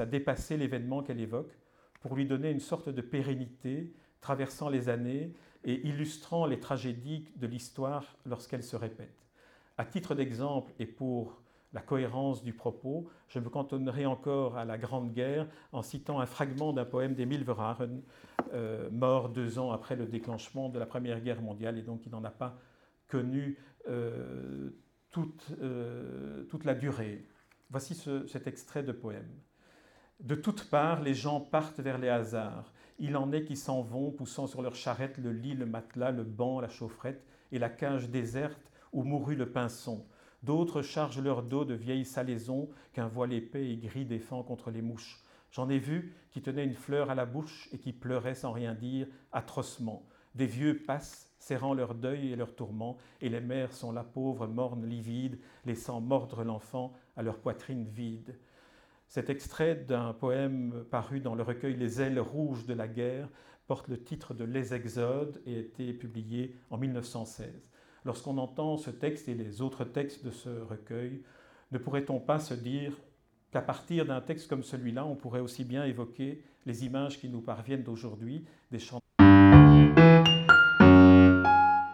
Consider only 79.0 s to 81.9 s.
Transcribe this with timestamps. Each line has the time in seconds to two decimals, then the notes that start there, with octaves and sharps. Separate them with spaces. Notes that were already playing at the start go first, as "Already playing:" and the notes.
79.19 G2
79.52 D2
79.97 E3
80.26 F7
80.49 F6
80.80 F#2
81.45 G#5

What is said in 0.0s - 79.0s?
à dépasser l'événement qu'elle évoque pour lui donner une sorte de pérennité traversant les années et illustrant les tragédies de l'histoire lorsqu'elles se répètent. À titre d'exemple et pour la cohérence du propos, je me cantonnerai encore à la Grande Guerre en citant un fragment d'un poème d'Émile Verhaeren, euh, mort deux ans après le déclenchement de la Première Guerre mondiale et donc il n'en a pas connu euh, euh, toute, la durée. Voici cet extrait de poème. De toutes parts, les gens partent vers les hasards. Il en est qui s'en vont, poussant sur leur charrette le lit, le matelas, le banc, la chaufferette et la cage déserte où mourut le pinson. D'autres chargent leur dos de vieilles salaisons qu'un voile épais et gris défend contre les mouches. J'en ai vu qui tenaient une fleur à la bouche et qui pleuraient sans rien dire, atrocement. Des vieux passent serrant leur deuil et leur tourment, et les mères sont la pauvre morne livide, laissant mordre l'enfant à leur poitrine vide. Cet extrait d'un poème paru dans le recueil Les ailes rouges de la guerre porte le titre de Les Exodes et a été publié en 1916. Lorsqu'on entend ce texte et les autres textes de ce recueil, ne pourrait-on pas se dire qu'à partir d'un texte comme celui-là, on pourrait aussi bien évoquer les images qui nous parviennent d'aujourd'hui des champs